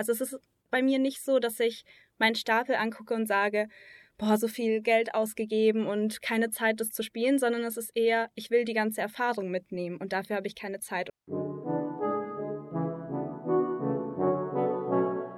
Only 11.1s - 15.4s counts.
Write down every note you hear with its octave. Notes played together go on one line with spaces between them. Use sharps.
F#2 D3 G#3
C#3 E3 B3 D4
A2 G#3 D4 G#4
D2 D3 G#3
C#2 C#3 E3
D2 C#3 E3 B3 D4
E3 B3 D4 F#4
C#2 C#3 E3 A3
F#2 D3 F#3 C#4
C#3 F#3 B3 D4 A4
B2 F#3 A3 C#4